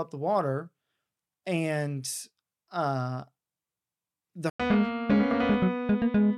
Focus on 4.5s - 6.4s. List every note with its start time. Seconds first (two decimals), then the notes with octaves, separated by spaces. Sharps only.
4.59 B3
4.70 G#3 A#3
5.10 G#3 C#4
5.20 B3
5.31 A#3
5.40 B3
5.49 G#3
5.62 F#3
5.89 G#3
6.02 A#3
6.14 G#3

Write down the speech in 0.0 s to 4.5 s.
up the water, and uh, the